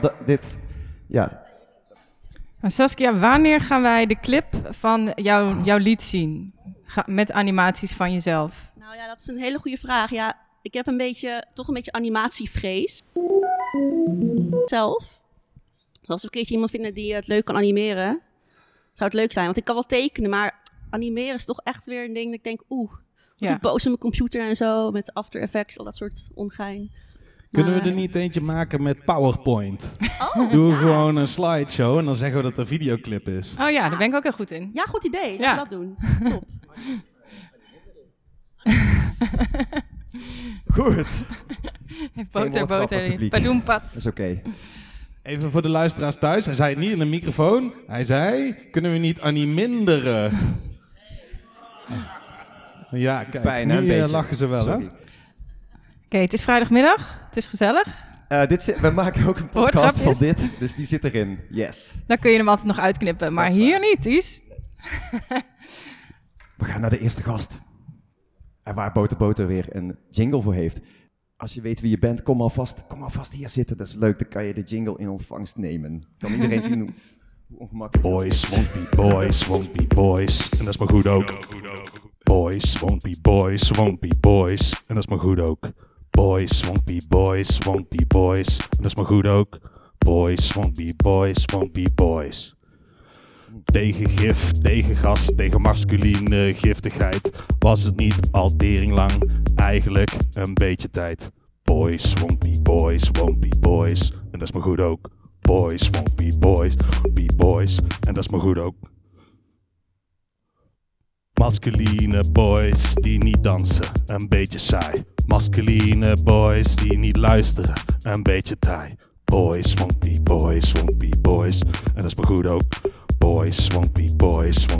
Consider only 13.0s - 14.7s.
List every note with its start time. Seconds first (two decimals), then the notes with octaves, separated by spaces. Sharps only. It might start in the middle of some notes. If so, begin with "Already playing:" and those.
13.16 F4
13.30 G4
13.43 F#5
13.60 B5
13.74 C#4
13.91 E4
14.07 F3
14.22 A#3
14.37 F3
14.53 B4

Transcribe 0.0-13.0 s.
de- dit... Ja, Maar Saskia, wanneer gaan wij de clip van jou, jouw lied zien? Ga- met animaties van jezelf. Nou ja, dat is een hele goede vraag. Ja, ik heb een beetje, toch een beetje animatievrees